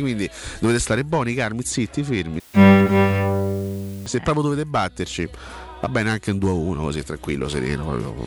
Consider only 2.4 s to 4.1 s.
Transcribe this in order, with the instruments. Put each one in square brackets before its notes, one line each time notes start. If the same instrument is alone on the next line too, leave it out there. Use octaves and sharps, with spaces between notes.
[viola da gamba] G2 G3
G2 G3